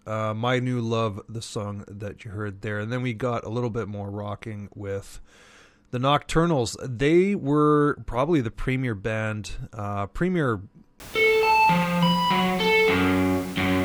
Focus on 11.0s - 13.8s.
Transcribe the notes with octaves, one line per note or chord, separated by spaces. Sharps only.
A4
A5
F3
B5
F#3
A4
F#2
F#2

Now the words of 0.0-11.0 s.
Uh, My New Love, the song that you heard there, and then we got a little bit more rocking with the Nocturnals. They were probably the premier band, uh, premier